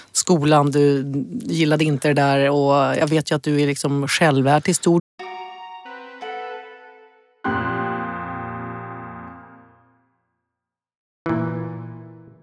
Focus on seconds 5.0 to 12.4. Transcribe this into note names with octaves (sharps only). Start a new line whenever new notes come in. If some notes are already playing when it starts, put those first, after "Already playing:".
F#4 A#5 D6
C4 B4
A4 A#4 F#5
F2 A#2 G4 C6 F#6
A#2 E3